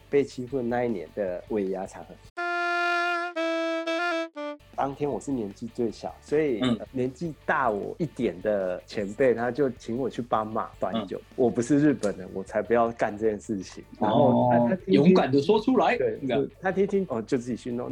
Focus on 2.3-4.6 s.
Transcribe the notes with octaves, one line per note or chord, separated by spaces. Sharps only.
F4
E4
E4
F4
E4
D4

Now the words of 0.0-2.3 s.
被欺负那一年的尾牙场合，